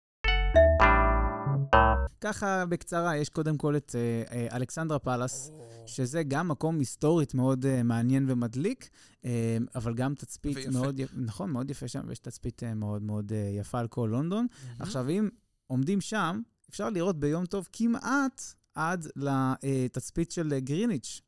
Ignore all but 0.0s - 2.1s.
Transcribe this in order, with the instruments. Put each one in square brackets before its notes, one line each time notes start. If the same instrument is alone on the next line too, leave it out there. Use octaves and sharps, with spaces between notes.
[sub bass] F#1 [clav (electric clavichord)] A4 F#5
[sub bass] D#2 [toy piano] D#4 E5
[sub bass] A1 [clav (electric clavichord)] A2 G3 D4
[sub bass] C#3
[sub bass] C2 [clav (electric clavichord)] A2 [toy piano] A#4 C#5 A#5